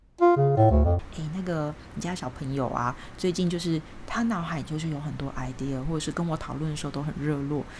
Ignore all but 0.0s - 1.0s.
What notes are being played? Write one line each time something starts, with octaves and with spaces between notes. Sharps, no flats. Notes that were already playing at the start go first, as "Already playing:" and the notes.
F4
C#3
A2
D2
F2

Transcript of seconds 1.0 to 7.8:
：“诶，那个你家小朋友啊，最近就是他脑海就是有很多 idea，或者是跟我讨论的时候都很热络，